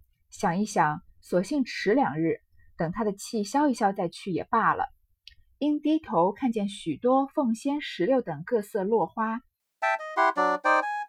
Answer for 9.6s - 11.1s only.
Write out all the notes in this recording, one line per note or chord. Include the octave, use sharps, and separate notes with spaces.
E5 G5 A5
D#5
E4 G4 F#5 C6
F#3 D4 D5
D#4 C5 D5 G5
G#5